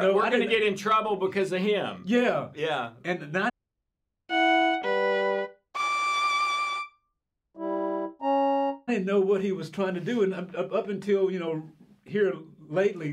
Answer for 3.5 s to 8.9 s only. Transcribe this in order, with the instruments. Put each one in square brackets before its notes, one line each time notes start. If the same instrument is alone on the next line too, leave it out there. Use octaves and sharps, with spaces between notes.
[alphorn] E4 [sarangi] F#5
[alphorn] G3 [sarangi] B4
[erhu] D6
[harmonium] G3 E4
C#4 A#5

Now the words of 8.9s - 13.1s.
didn't know what he was trying to do, and up, up, until you know here lately.